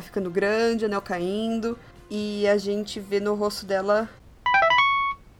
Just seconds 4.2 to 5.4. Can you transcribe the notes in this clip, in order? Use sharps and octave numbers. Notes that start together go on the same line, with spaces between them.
B5
G5
E5
B5
C#6